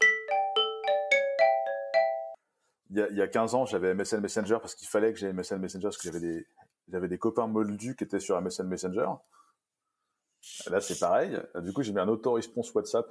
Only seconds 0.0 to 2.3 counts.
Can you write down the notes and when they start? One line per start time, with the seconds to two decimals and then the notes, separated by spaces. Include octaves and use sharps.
0.01 A4 B6
0.28 D5 G5
0.56 A4
0.84 D5 G5
1.11 C#5 C#7
1.39 E5 G5
1.66 C#5
1.94 E5 G5